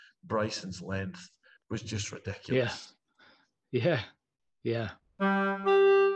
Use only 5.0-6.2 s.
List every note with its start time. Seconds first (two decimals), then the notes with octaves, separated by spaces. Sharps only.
5.20 G3
5.65 G4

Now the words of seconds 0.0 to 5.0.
Bryson's length was just ridiculous. Yeah, yeah, yeah.